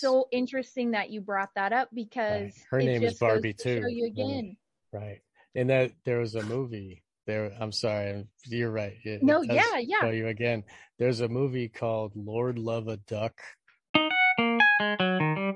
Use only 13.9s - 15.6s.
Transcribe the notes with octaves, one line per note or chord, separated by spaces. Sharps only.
D#4
F#5
A#3
G#5
G#3
F#3
D#3
G3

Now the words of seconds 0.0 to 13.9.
so interesting that you brought that up because. Her name is Barbie, to too. You Mm. again. Right. And that there was a movie there. I'm sorry. You're right. It, No, it yeah, yeah. Show you again. There's a movie called Lord Love a Duck.